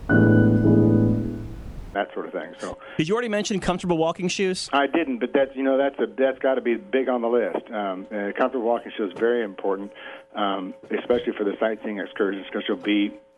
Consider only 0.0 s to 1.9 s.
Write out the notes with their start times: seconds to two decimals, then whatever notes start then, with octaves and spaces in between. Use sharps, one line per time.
0.09 A2 E3 G#3 B3 D4 F#6
0.63 A2 E3 G#3 B3 D4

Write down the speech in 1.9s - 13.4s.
that sort of thing. So Did you already mention comfortable walking shoes? I didn't, but that's you know that's a that's got to be big on the list. Um, uh, comfortable walking shoes is very important, um, especially for the sightseeing excursions because you'll be